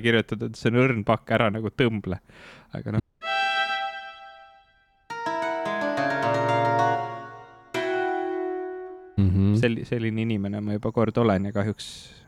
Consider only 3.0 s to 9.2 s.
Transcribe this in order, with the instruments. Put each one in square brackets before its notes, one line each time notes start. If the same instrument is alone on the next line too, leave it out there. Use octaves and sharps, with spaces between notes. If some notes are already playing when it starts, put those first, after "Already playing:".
[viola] E5 G5
[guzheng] A#4
E4
F#5
G#3
D4
C#3
A#4
A#2
A#4
F5
A#4
F#4
[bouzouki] E4 F#4 F#5 G5